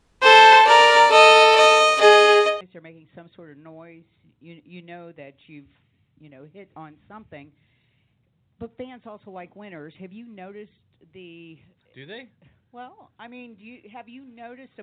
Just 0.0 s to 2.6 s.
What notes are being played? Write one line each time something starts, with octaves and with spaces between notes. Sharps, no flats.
A4 C5
A#4 D5
A4 D#5
D#5
G#4 D#5